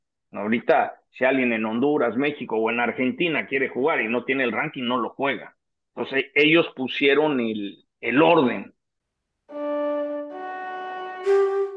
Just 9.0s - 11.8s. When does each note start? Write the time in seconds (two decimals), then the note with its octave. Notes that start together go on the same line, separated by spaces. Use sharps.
9.52 D4
10.34 F#4
11.25 G4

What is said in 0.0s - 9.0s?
Ahorita, si alguien en Honduras, México o en Argentina quiere jugar y no tiene el ranking, no lo juega. Entonces, ellos pusieron el, el orden.